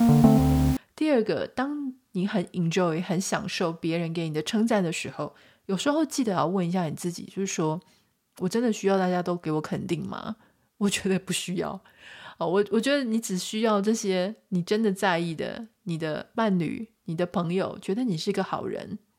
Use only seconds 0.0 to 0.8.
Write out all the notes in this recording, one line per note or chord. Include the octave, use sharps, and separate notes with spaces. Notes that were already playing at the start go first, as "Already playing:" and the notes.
Already playing: A#3
D3
D3 A3 C4
D2